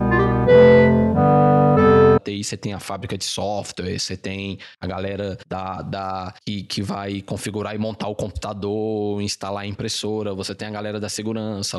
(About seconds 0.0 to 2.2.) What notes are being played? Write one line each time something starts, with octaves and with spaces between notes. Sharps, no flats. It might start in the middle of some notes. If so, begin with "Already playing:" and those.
Already playing: C2 B2 G3 B3
F4
G4
F2 C3 F3 A3 B4
G2 D3 G3 B3
F2 C3 G3 B3 A4